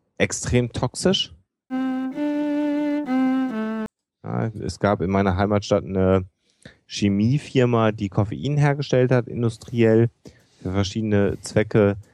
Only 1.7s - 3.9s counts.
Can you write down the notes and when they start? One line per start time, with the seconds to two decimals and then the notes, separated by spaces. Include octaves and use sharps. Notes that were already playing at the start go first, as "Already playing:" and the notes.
Already playing: C4
2.14 D4
3.07 C4
3.53 A3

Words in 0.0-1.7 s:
extrem toxisch.